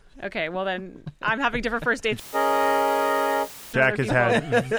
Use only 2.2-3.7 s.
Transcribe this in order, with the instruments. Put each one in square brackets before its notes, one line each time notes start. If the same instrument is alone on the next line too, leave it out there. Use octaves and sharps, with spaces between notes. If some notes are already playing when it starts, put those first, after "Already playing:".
[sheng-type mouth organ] C#4 G#4 A#4 D#5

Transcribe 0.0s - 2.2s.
Okay, well then I'm having different first dates.